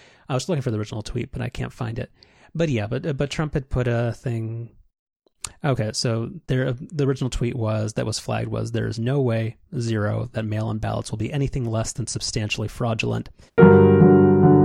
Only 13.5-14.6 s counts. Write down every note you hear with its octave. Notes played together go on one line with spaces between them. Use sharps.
G2 D3 F#3 A#4
G2 D3 F#3
D3 F#3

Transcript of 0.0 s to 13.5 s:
I was looking for the original tweet, but I can't find it. But yeah, but but Trump had put a thing. Okay, so there the original tweet was that was flagged was there is no way zero that mail-in ballots will be anything less than substantially fraudulent.